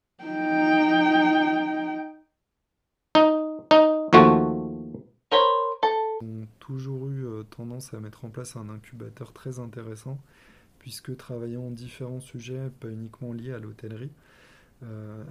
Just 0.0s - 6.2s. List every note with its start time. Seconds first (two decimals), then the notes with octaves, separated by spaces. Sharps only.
0.24 D#4 G5
3.15 D#4
3.71 D#4
4.13 D#2 F3 A3 F#4
5.31 A#4 C5 C#5 B5
5.83 A4